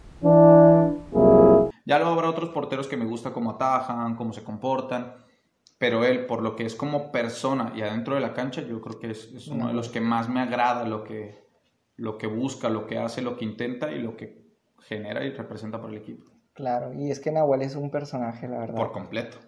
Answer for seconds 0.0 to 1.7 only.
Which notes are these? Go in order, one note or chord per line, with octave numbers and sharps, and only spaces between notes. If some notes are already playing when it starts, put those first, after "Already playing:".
E3 D4
C2 F2 F#3 A#3 E4 G#4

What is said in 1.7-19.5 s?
Ya luego habrá otros porteros que me gusta cómo atajan, cómo se comportan, pero él, por lo que es como persona y adentro de la cancha, yo creo que es, uno de los que más me agrada lo que, lo que busca, lo que hace, lo que intenta y lo que genera y representa para el equipo. Claro, y es que Nahuel es un personaje, la verdad. Por completo.